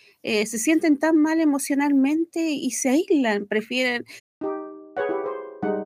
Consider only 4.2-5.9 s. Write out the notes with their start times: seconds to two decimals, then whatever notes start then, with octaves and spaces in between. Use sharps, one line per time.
4.41 D#4 G4
4.97 G#4 B4 C#5 F#5
5.09 E4 G4
5.24 G#4 C5
5.63 G3 G#3 D#4 F#5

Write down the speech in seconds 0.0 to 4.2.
eh, se sienten tan mal emocionalmente y se aíslan, prefieren